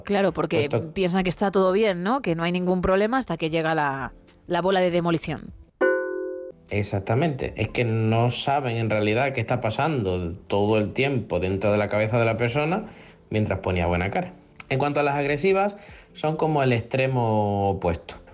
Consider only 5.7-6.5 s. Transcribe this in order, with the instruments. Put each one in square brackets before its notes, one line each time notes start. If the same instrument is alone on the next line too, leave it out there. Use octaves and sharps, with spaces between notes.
[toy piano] E4 F#4 G#4 C5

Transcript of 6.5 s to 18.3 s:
Exactamente, es que no saben en realidad qué está pasando todo el tiempo dentro de la cabeza de la persona mientras ponía buena cara. En cuanto a las agresivas, son como el extremo opuesto.